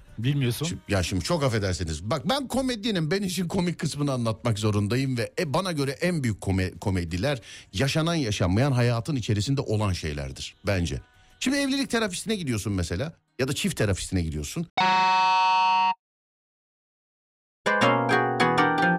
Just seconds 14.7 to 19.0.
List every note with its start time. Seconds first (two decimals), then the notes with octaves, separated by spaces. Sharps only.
14.78 F#5 A#5
17.66 G#3 B4 C5 D5
17.81 B2 A#3 C#4 E5 F5 C6
18.09 F#4 G#4 G5
18.40 E2 B3 F#4 G#4
18.58 D4 G4 A#4 D5 F#5
18.78 F3 G4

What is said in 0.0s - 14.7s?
Bilmiyorsun. Şimdi- ya şimdi çok affedersiniz. Bak ben komedyenim. Ben işin komik kısmını anlatmak zorundayım ve e, bana göre en büyük kome- komediler yaşanan yaşanmayan hayatın içerisinde olan şeylerdir bence. Şimdi evlilik terapistine gidiyorsun mesela ya da çift terapistine gidiyorsun.